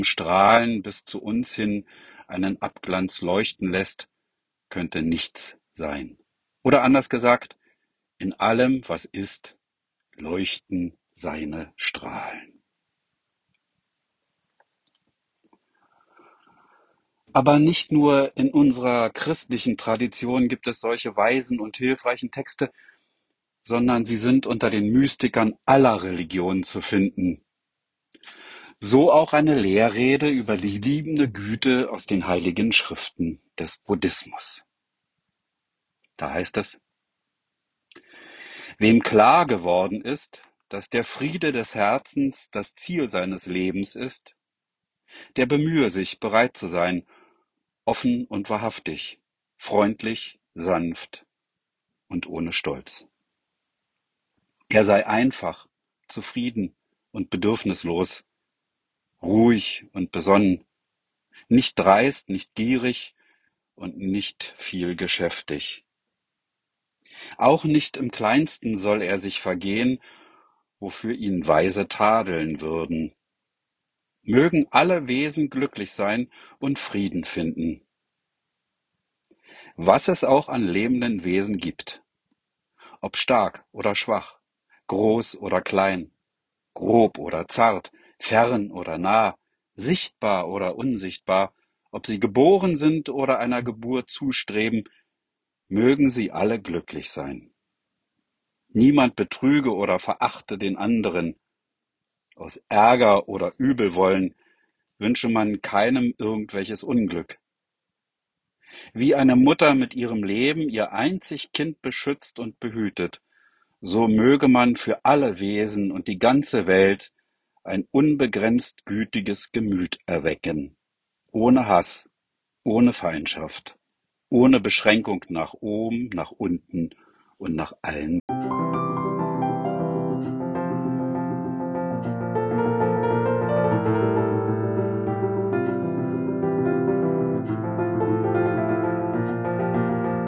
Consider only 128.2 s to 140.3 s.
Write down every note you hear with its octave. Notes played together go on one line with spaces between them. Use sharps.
C3 G5
G3
C6
E3
C3 D6
C3
C6
G3
E3 A5
C3
G5
C3
G3 F5
E3
C3
C3
C3
F3
F3 C5
C3
C3
F3
F3
C3
C3
F3
F3
A#2
A#2
F3
F3 A4
A#2
A#4
A#2
F3 A4
F3
A#4
A#2
A#2 C5
F3
D5
F3
A4
A2 A#4
A2 A4
A#4
G3
G3 A4
A2
A2
G3
G3
A2
A2 G4
G3
G3
C3 F4
G3
E3
C3
C3
G3
E3 G4
C3
F4
C3
G3 F4
E3
C3
A2
A2
F3
F3 F4
A2
A4
A2
F3 G4
F4
F3
F4
A2 E4
A2 F4
F3
F3
A#2
A#2
F3
F3 G4
A#2
A#2
F3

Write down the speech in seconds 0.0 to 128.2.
Strahlen bis zu uns hin einen Abglanz leuchten lässt, könnte nichts sein. Oder anders gesagt, in allem, was ist, leuchten seine Strahlen. Aber nicht nur in unserer christlichen Tradition gibt es solche weisen und hilfreichen Texte, sondern sie sind unter den Mystikern aller Religionen zu finden, so auch eine Lehrrede über die liebende Güte aus den Heiligen Schriften des Buddhismus. Da heißt es, Wem klar geworden ist, dass der Friede des Herzens das Ziel seines Lebens ist, der bemühe sich, bereit zu sein, offen und wahrhaftig, freundlich, sanft und ohne Stolz. Er sei einfach, zufrieden und bedürfnislos, ruhig und besonnen, nicht dreist, nicht gierig und nicht viel geschäftig. Auch nicht im kleinsten soll er sich vergehen, wofür ihn Weise tadeln würden. Mögen alle Wesen glücklich sein und Frieden finden. Was es auch an lebenden Wesen gibt, ob stark oder schwach, groß oder klein, grob oder zart, fern oder nah, sichtbar oder unsichtbar, ob sie geboren sind oder einer Geburt zustreben, mögen sie alle glücklich sein. Niemand betrüge oder verachte den anderen. Aus Ärger oder Übelwollen wünsche man keinem irgendwelches Unglück. Wie eine Mutter mit ihrem Leben ihr einzig Kind beschützt und behütet, so möge man für alle Wesen und die ganze Welt ein unbegrenzt gütiges Gemüt erwecken, ohne Hass, ohne Feindschaft, ohne Beschränkung nach oben, nach unten und nach allen